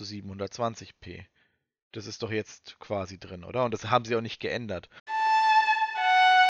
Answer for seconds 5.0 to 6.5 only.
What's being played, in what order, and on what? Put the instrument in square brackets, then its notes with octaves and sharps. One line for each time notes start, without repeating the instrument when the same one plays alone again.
[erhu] A5
F#5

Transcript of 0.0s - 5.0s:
du 720p. Das ist doch jetzt quasi drin, oder? Und das haben sie auch nicht geändert.